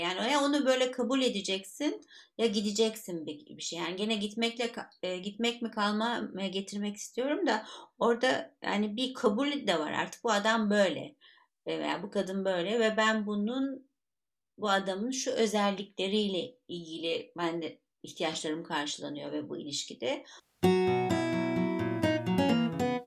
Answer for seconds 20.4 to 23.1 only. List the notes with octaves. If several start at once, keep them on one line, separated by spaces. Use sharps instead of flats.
F#3 F#4
B2
B2 E4
F#3
F#3
A#2
A#2 D#4
F#3
C#4
E3 A#3
C#3
B3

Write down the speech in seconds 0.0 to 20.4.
Yani ya onu böyle kabul edeceksin ya gideceksin bir, bir şey. Yani gene gitmekle e, gitmek mi kalma mı getirmek istiyorum da orada yani bir kabul de var. Artık bu adam böyle. Veya bu kadın böyle ve ben bunun bu adamın şu özellikleriyle ilgili ben de ihtiyaçlarım karşılanıyor ve bu ilişkide.